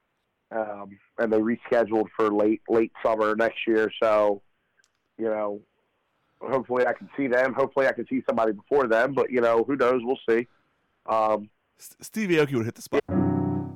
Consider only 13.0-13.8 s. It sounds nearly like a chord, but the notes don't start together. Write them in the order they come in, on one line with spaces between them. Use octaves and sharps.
G2 F#3 C3 E3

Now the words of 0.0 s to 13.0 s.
um, and they rescheduled for late late summer next year. So, you know, hopefully I can see them. Hopefully I can see somebody before them. But you know, who knows? We'll see. Um, Steve Aoki would hit the spot.